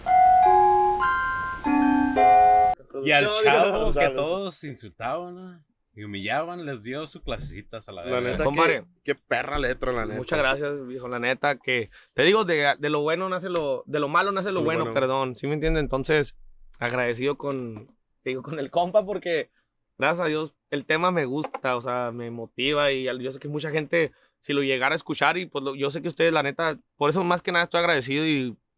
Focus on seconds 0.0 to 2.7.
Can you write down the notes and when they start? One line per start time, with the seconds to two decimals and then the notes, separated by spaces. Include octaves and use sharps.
0.06 F5 F#5
0.43 F#4 G#5
1.00 C6 F6 G6
1.64 C4 D4 A5
1.82 G6
2.16 G#4 C5 E5 F#5